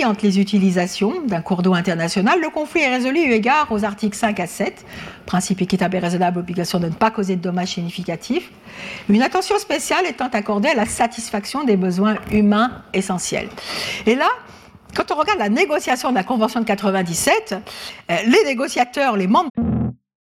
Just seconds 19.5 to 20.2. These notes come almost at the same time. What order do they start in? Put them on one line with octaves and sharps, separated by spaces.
A#3 E2 G#3 B2